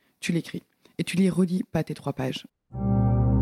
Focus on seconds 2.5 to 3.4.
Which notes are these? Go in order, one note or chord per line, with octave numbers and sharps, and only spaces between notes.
C2 A#2 G3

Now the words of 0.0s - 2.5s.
tu l'écris. Et tu les redis pas tes trois pages.